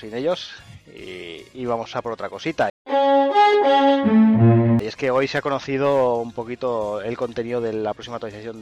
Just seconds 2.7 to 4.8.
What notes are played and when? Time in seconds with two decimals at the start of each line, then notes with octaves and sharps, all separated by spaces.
2.89 C#4
3.33 G#4
3.65 C#4
4.04 A3
4.39 A#2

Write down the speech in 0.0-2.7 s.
sin ellos. Y, y vamos a por otra cosita.